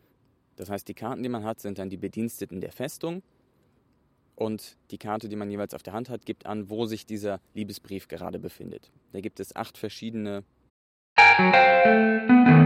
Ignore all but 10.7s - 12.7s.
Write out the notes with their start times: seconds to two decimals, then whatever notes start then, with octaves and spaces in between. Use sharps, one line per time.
11.18 A#4 G5 G#5 A#5
11.39 F#3
11.53 C5 F5 G5
11.85 A3
12.29 B3
12.46 D#3 E3 A3 B3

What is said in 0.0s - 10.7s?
Das heißt, die Karten, die man hat, sind dann die Bediensteten der Festung und die Karte, die man jeweils auf der Hand hat, gibt an, wo sich dieser Liebesbrief gerade befindet. Da gibt es acht verschiedene